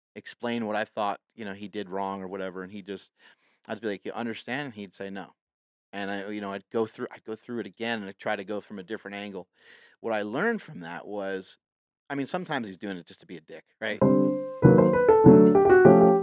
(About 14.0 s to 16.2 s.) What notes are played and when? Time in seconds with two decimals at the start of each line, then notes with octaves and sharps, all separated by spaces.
14.01 D3 G3 C4 C5
14.62 D#3 F#3 A#3 B4
14.78 C5
14.93 B4
15.08 A4
15.24 D3 F#3 A3
15.55 G4
15.65 G4
15.70 F#4
15.85 F3 A3 C#4 F4 G4
16.01 G4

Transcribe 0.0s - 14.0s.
explain what I thought you know he did wrong or whatever, and he just I'd be like, "You understand?" And he'd say no. And I, you know, I'd go through, I'd go through it again, and I'd try to go from a different angle. What I learned from that was, I mean, sometimes he's doing it just to be a dick, right?